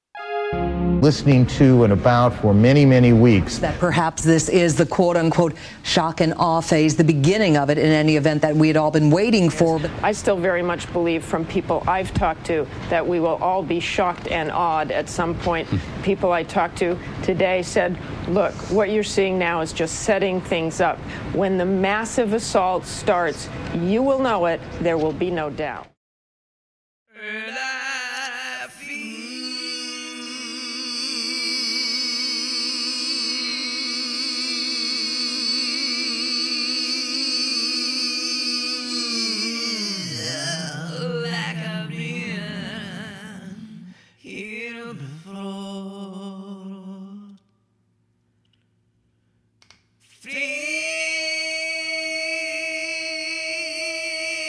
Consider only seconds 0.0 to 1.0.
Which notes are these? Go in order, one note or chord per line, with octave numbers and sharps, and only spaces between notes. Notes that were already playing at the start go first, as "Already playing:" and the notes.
G#4 F5 G#5
C#2 F3